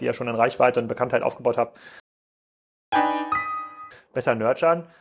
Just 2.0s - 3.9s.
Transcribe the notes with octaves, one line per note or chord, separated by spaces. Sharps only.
D4 D#4 B4 G5 G#5
D#6 B6